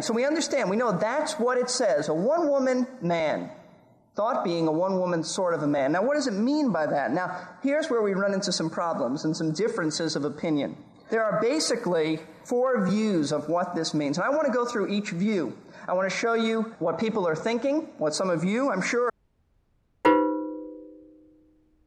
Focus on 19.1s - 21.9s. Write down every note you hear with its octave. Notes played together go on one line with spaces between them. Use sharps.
D#4 F4 G4 B4 C5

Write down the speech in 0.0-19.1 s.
So we understand, we know that's what it says a one woman man. Thought being a one woman sort of a man. Now, what does it mean by that? Now, here's where we run into some problems and some differences of opinion. There are basically four views of what this means. And I want to go through each view. I want to show you what people are thinking, what some of you, I'm sure,